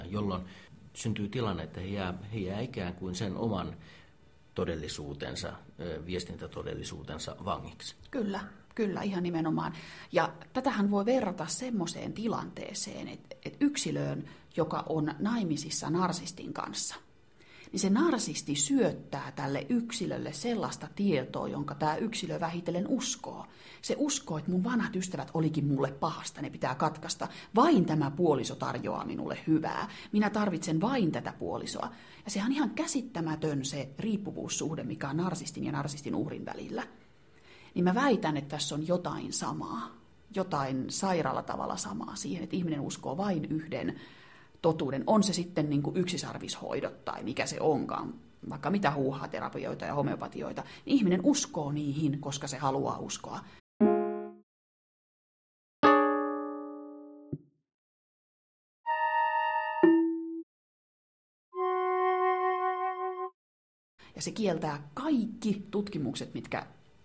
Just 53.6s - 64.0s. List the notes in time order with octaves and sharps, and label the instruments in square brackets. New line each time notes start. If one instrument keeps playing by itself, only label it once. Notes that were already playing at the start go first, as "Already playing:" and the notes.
[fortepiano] G#3 F4
[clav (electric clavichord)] D4 G#4 C#5 D5
[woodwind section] D#5 A5 A#5
[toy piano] E4
[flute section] F#4 C6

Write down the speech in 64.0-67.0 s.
Ja se kieltää kaikki tutkimukset, mitkä